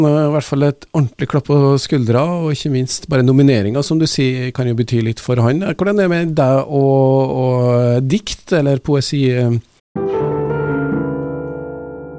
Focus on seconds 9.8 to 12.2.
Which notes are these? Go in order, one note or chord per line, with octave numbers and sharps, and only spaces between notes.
E3 G4
A4
D2
A4
D2
A#4
A4
C#3 A#4
E3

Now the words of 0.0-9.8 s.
han i hvert fall et ordentlig klapp på skuldra, og ikke minst bare nomineringa, som du sier kan jo bety litt for han. Hvordan er det med deg og, og dikt, eller poesi,